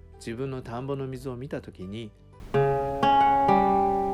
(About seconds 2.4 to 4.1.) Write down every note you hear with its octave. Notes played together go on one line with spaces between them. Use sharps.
C#3
C#4
F#5
G3